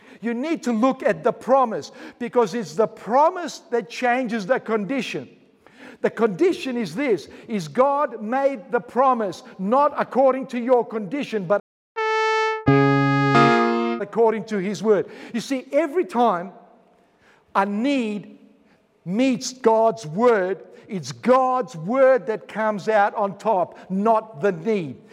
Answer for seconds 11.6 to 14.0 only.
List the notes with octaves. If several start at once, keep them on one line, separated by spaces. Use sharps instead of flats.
A4
C#3 G#4
A#3 F4 D#6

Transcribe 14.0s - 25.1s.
according to his word. You see every time a need meets God's word, it's God's word that comes out on top, not the need.